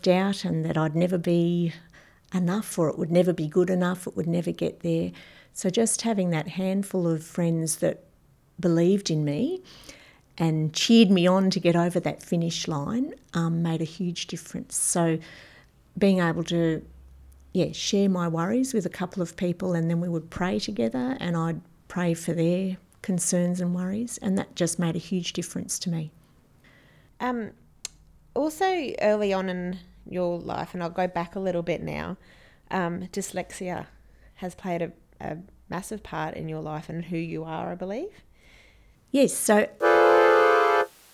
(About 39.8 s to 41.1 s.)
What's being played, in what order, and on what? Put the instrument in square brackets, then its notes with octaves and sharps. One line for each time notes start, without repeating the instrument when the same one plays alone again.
[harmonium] F4 G#4 A4 B4 C5 D5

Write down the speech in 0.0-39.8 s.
doubt, and that I'd never be enough or it would never be good enough, it would never get there. So just having that handful of friends that believed in me and cheered me on to get over that finish line um, made a huge difference. So being able to yeah, share my worries with a couple of people and then we would pray together and I'd pray for their concerns and worries and that just made a huge difference to me. Um, also, early on in your life, and I'll go back a little bit now, um, dyslexia has played a, a massive part in your life and who you are, I believe. Yes, so